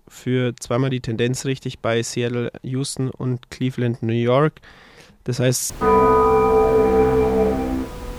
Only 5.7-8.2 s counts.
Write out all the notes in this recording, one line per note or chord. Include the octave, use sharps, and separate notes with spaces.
C2 B3 A4 G5